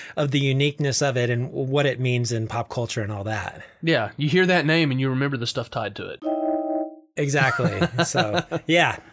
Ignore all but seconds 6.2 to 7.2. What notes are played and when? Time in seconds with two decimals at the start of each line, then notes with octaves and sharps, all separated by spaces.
6.22 D#4 E4 C#5 D#5 E5 G5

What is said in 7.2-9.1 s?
Exactly. so yeah.